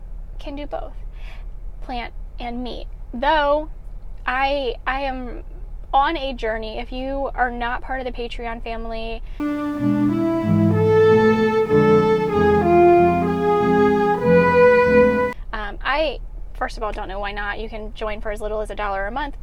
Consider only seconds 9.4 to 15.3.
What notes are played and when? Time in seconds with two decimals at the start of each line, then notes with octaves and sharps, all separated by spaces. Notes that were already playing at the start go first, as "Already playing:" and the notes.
Already playing: D4
9.80 B2 G#3 D4
10.12 E4
10.43 G#2 E3 G#3
10.75 A4
11.07 B2 A3
11.69 F2 D3 F3 G#3 A4
12.32 E2 C3 G#3 G#4
12.65 F4
12.95 F2 C3 G#3
13.27 G#4
13.59 F2 C3 G#3
14.22 F2 C3 E3 A3 B4
14.85 D2 C3 G#3